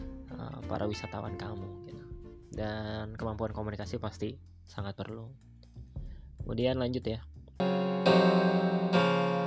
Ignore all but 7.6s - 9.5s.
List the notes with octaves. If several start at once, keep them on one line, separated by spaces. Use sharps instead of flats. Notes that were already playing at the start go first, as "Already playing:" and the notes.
Already playing: C#3 F#3 C4 F4 G#4
F2 C3 F#3 C4 D#4
C#3 F3 A#3